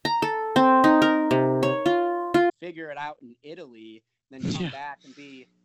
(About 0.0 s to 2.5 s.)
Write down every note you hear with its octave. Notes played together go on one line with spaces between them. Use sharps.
A#5
A4
C4
D#4
A#4
C3
C#5
F4
F4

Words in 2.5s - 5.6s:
figure it out in Italy, then come Yeah. back and be